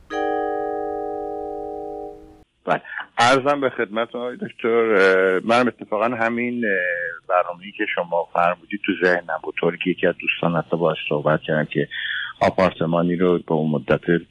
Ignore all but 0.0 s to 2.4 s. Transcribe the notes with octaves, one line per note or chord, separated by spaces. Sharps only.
D#4 G#4 A#4 D5 F#5 G5